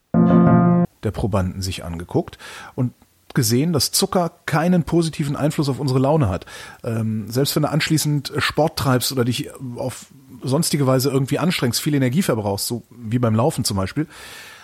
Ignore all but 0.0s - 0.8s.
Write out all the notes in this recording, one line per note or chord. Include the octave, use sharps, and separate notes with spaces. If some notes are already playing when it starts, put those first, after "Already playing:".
F3
F3
F3